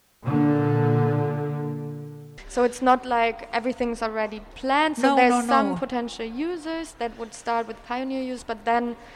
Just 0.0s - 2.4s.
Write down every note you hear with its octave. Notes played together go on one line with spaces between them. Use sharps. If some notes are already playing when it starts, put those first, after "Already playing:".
A#2 D3